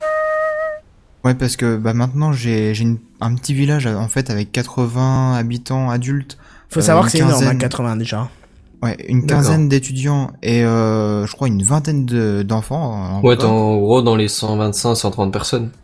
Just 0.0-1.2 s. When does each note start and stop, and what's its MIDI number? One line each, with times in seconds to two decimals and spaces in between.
0.01 0.74 75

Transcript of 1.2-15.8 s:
Ouais, parce que bah, maintenant j'ai j'ai une- un petit village en fait avec 80 habitants adultes. Faut euh, savoir que c'est énorme, hein, quinzaine- 80 déjà. Ouais, une quinzaine d'étudiants et euh, je crois une vingtaine de- d'enfants. Ouais, en gros dans les 125, 130 personnes.